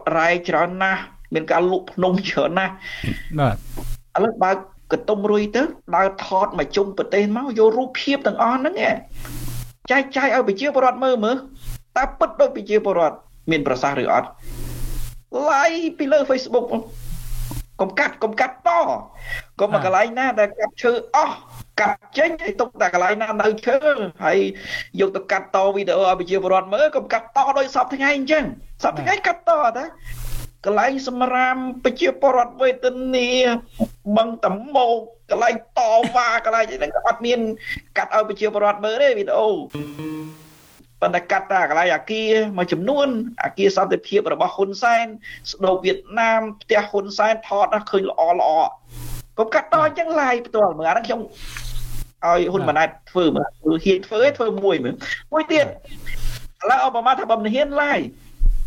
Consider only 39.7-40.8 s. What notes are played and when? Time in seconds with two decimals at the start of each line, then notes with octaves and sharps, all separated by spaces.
39.75 D3
39.99 D#3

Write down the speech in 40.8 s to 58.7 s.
ប៉ុន្តែកាត់តែកន្លែងអាគារមួយចំនួនអាគារសន្តិភាពរបស់ហ៊ុនសែនស្ដូបវៀតណាមផ្ទះហ៊ុនសែនថតឃើញល្អល្អកុំកាត់តអញ្ចឹងឡាយផ្ទាល់មើលអាហ្នឹងខ្ញុំឲ្យហ៊ុនម៉ាណែតធ្វើមើលហ៊ានធ្វើឯងធ្វើមួយមើលមួយទៀតឥឡូវអបមាថាបើមិនហ៊ានឡាយ